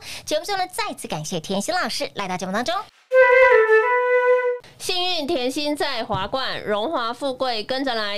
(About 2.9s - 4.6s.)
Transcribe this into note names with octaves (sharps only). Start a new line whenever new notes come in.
C5
B4
C5
B4
A4
A4
B4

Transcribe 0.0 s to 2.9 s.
节目中呢，再次感谢甜心老师来到节目当中。